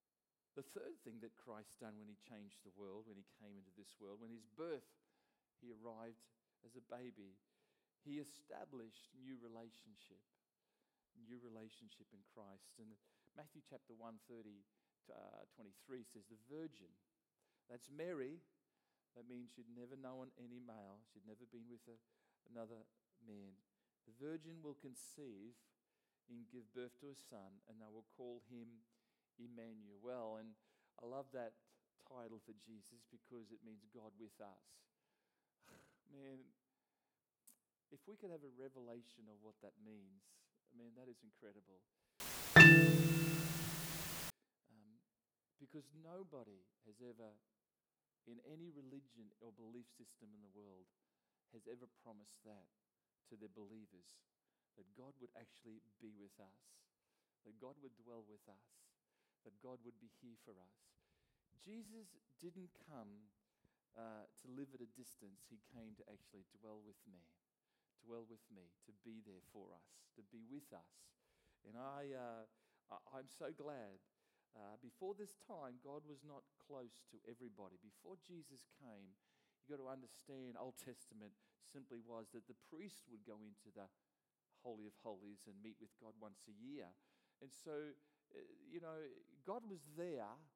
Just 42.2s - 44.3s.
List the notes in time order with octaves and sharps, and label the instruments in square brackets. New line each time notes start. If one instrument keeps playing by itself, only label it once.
[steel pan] D3 E3 [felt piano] A6 E7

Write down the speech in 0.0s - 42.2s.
the third thing that Christ done when he changed the world, when he came into this world, when his birth, he arrived as a baby, he established new relationship, new relationship in Christ. And Matthew chapter 130 uh, 23 says, The virgin, that's Mary, that means she'd never known any male, she'd never been with a, another man. The virgin will conceive and give birth to a son, and they will call him Emmanuel. And I love that title for Jesus because it means God with us. Man, if we could have a revelation of what that means, man, that is incredible.